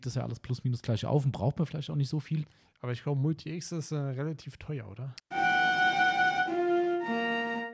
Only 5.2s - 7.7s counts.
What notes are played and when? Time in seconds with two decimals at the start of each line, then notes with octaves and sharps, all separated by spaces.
5.33 F#5 G5
6.48 F4
7.03 A#3 A#5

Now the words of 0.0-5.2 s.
das ja alles plus minus gleich auf und braucht man vielleicht auch nicht so viel. Aber ich glaube, Multi-X ist äh, relativ teuer, oder?